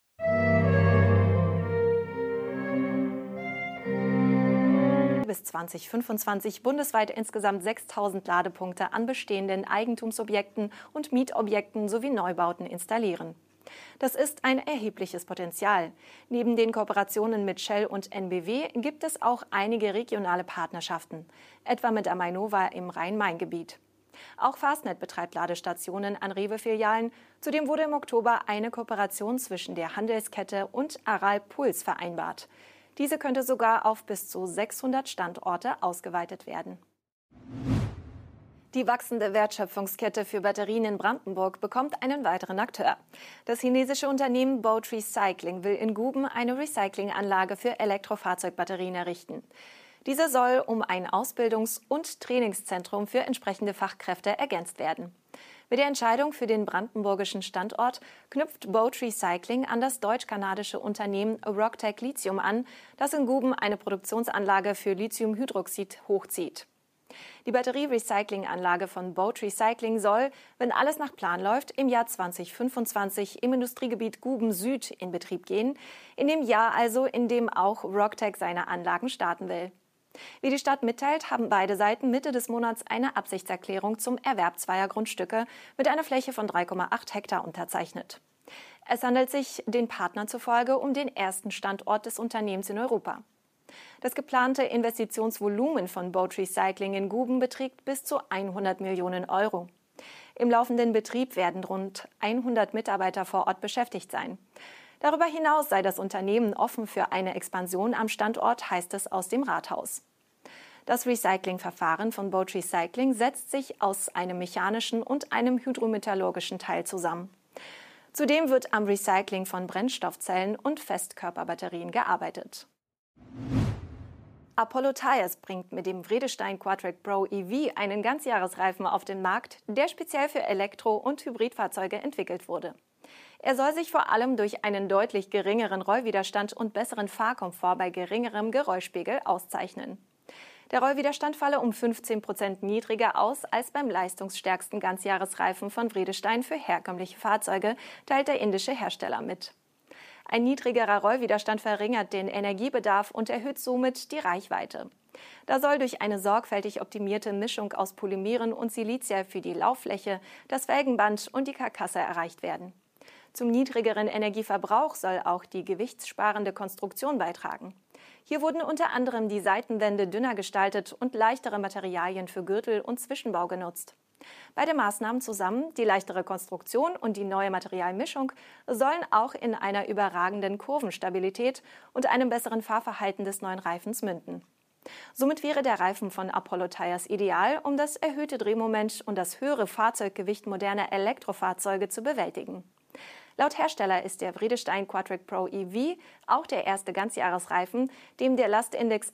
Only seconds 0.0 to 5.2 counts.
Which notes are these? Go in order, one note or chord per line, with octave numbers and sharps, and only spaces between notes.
G2 E3 A#3 E5
C#5
C5
A#4
C3 G3 C4 A#4
C#5
F5
C3 G3 C4 A#4
C#4